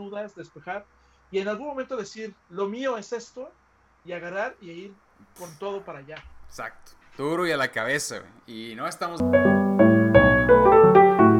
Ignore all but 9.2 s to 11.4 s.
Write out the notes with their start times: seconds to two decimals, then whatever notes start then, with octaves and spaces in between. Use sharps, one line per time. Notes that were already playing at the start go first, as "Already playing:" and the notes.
Already playing: F#2 B3
9.33 C#5
9.45 G3
9.79 A2 C#5
10.15 B1 C#5
10.48 A3 B4
10.65 G4
10.72 A4
10.83 F#3
10.95 G4
11.19 A2 F#4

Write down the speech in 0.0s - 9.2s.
dudas, despejar, y en algún momento decir, lo mío es esto, y agarrar y ir con todo para allá. Exacto. Duro y a la cabeza, Y no estamos